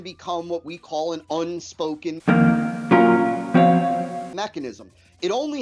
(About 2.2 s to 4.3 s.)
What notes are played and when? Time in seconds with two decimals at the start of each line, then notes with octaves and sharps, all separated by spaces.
2.28 F2 D#3 A#3
2.91 A#2 F#3 C#4 F4 A#4
3.54 F3 C4 F#4 C#5 F5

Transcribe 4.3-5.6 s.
mechanism. It only